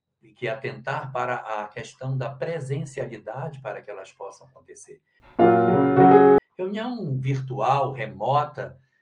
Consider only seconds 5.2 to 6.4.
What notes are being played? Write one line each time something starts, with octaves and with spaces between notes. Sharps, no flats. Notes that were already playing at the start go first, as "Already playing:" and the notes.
A#2 F#3 F4
C#3 F#3
C#3 F#3 F#4
G#4